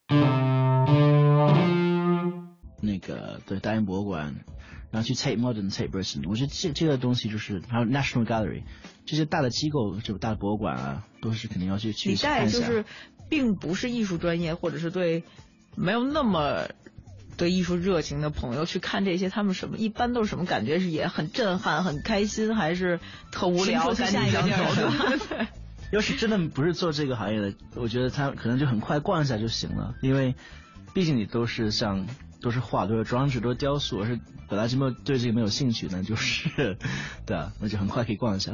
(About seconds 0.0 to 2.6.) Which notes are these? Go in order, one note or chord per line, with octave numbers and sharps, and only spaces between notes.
D3
C3
D3
G3
F3